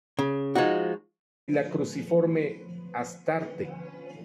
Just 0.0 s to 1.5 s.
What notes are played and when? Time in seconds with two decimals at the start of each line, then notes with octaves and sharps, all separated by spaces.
0.19 C#3
0.55 F3 G#3 D#4 F#4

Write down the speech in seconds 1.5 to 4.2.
la cruciforme Astarte